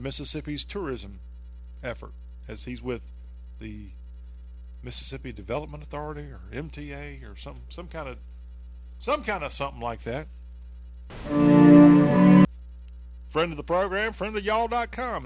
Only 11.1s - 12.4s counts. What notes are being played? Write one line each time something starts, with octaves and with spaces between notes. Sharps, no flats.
D3 F3 A#3 D4
D3 F#3 B3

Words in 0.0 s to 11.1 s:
Mississippi's tourism effort, as he's with the Mississippi Development Authority or MTA or some some kind of some kind of something like that.